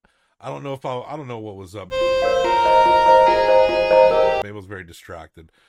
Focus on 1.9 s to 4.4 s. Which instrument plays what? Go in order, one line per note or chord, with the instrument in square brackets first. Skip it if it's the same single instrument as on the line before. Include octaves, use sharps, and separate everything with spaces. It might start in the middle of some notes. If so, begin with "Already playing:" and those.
Already playing: [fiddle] C5
[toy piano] F4
A#4 C#5 F5
[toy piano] F4 [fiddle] A#4
[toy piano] C5 D#5 A#5
F4
C5 D#5 A#5
[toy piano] F4 [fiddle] G#4
[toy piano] C5 D#5 A#5
F4
C5 D#5 A#5
[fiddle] G4 [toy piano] A#4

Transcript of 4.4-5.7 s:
Maybe I was very distracted.